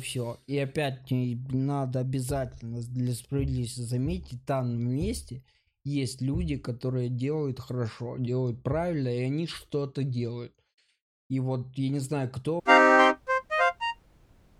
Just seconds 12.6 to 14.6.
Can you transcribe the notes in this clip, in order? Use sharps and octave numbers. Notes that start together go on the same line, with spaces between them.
C4 D#4 G4 F5 A#5
G5 C6
C5
D#5
C5 F5
A#5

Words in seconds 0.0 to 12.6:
все. И опять не надо обязательно для справедливости заметить, там на месте есть люди, которые делают хорошо, делают правильно, и они что-то делают. И вот я не знаю, кто